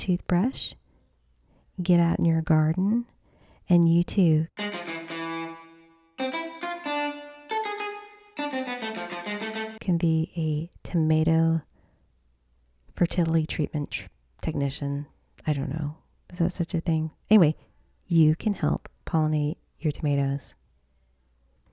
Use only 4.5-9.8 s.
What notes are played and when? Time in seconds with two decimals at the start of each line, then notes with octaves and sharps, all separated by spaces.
4.59 G#3
4.74 F3
4.88 E3
5.10 E3
6.20 C4
6.34 E4
6.63 F4
6.86 D4
7.51 A4
7.65 G#4
7.80 G#4
8.39 D4
8.53 C4
8.67 B3
8.82 A3
8.96 F3
9.12 F3
9.26 G#3
9.41 A3
9.55 A3